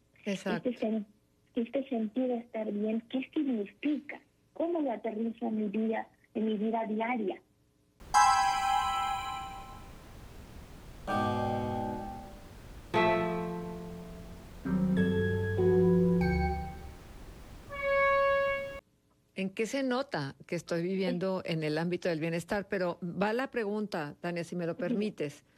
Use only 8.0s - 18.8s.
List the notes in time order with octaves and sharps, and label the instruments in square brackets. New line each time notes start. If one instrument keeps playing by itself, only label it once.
[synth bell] G5 G#5 B5 C6 E6
[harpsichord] G#2 G#3 [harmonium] B2 [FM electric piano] D5 G5 [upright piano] F#5 D6
[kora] F3 A3 E5
[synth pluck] D#2 F#3 G3 C4
G2 A4 G#6
F3 F#4 B4
D2 G5 C#7
[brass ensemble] C#5